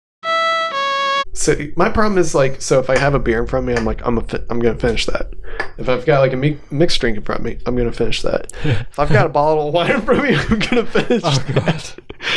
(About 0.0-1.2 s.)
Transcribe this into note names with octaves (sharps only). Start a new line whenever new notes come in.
E5
C#5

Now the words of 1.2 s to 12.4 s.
so my problem is like so if I have a beer in front of me, I'm like I'm a I'm gonna finish that. If I've got like a mi- mixed drink in front of me, I'm gonna finish that. if I've got a bottle of wine in front of me, I'm gonna finish oh, that.